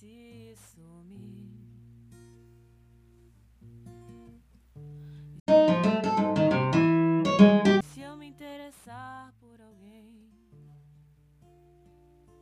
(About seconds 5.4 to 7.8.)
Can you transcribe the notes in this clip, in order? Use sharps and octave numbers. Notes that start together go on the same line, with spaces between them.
D#4
F3
A3
A4
G#2
D#3
C3
E3
C#5
G#3
G4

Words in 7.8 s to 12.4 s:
se eu me interessar por alguém?